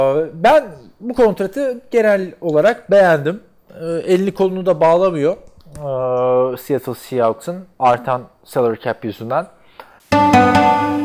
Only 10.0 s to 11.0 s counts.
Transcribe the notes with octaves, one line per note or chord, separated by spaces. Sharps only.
D4
B3
D4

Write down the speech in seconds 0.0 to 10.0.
Ben bu kontratı genel olarak beğendim. Ee, Elini kolunu da bağlamıyor. Ee, Seattle Seahawks'ın artan salary cap yüzünden.